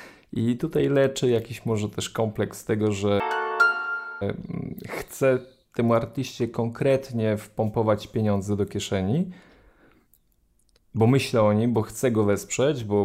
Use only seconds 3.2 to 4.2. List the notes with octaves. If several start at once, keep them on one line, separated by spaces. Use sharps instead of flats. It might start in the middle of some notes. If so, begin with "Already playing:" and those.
Already playing: A#3 D#4 F#4 A4
F#6
F6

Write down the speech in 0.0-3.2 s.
I tutaj leczę jakiś może też kompleks tego, że